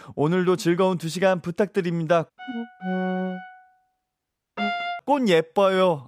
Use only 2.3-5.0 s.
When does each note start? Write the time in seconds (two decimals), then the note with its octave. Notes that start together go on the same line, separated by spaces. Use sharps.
2.39 F#5
2.48 C4
2.53 A#3
2.82 F#3 F#5
4.58 G#3 F5